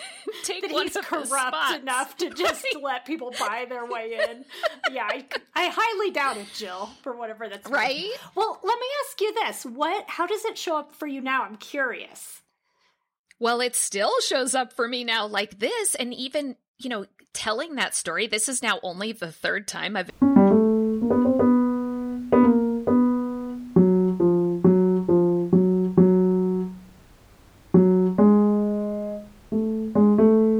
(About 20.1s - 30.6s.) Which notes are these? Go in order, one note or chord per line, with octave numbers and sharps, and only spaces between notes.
C#4
G3
A3
A#3
B3
C4
B3
B3
A#3
B3
F#3
F3
F#3
F3
F#3
F#3
F#3
G#3
A3
G#3
A3